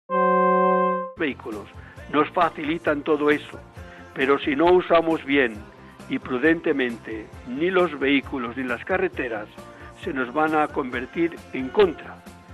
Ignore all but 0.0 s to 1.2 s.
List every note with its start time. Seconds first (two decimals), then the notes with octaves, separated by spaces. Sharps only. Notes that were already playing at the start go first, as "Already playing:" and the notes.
0.12 F#3 C5